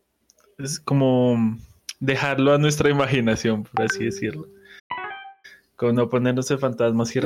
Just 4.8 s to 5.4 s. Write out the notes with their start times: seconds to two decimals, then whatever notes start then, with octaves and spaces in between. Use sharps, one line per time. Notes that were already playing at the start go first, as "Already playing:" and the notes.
4.91 B5
4.98 F#4
5.04 G#4
5.10 G5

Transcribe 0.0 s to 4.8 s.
es como dejarlo a nuestra imaginación por así decirlo